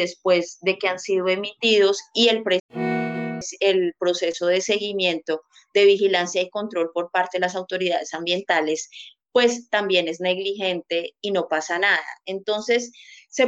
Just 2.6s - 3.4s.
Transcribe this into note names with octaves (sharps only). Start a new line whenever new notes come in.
E3 A#3 F#4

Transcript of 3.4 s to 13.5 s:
el, proceso de seguimiento de vigilancia y control por parte de las autoridades ambientales, pues también es negligente y no pasa nada. Entonces, se